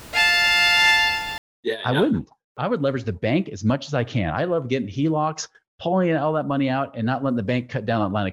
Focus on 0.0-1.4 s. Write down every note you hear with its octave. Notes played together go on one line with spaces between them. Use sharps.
F5 A5